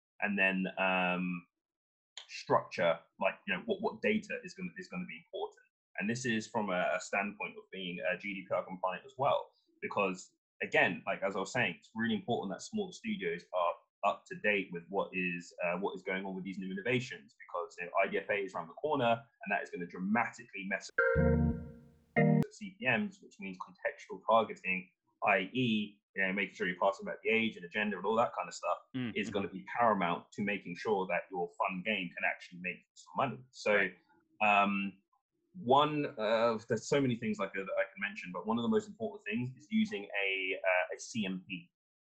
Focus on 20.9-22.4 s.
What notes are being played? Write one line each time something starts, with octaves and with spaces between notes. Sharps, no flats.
A#4 C5
D#2 D3 F3 A#3
D#3 G3 A#3 D#5 F5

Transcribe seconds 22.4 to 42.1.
up CPMS, which means contextual targeting, i.e., you know, making sure you're passing about the age and agenda and all that kind of stuff mm-hmm. is going to be paramount to making sure that your fun game can actually make some money. So, um, one of there's so many things like that I can mention, but one of the most important things is using a uh, a CMP.